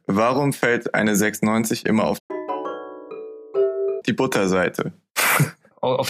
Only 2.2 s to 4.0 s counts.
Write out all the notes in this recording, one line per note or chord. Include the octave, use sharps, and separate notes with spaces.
D#4 F#4 D#5
D4 A4 C#5 F#5 B5
B4 C5 D5 C#6
A4
G4 A#4 C5 E5
A4